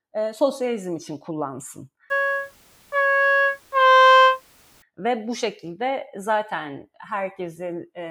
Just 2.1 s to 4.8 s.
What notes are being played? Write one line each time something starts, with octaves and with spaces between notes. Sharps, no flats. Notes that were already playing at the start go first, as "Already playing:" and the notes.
Already playing: C#5
C#5
C5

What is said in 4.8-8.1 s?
Ve bu şekilde zaten herkesin e,